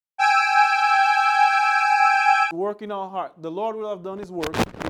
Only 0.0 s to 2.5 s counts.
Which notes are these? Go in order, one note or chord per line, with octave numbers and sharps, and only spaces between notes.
G5 G#5 E6 D7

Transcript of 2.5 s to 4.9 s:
work in our heart. The Lord will have done his work in